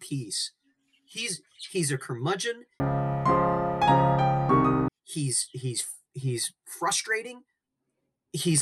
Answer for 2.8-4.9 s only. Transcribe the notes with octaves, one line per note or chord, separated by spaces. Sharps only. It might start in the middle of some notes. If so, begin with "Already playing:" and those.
Already playing: C#2 C#3 F3
C#2 C#3 F3 C6
G#5
C#2 C#3 F3 A#5
G5
C2 C3 D#3 C#6
D#6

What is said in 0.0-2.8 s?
piece, he's he's a curmudgeon,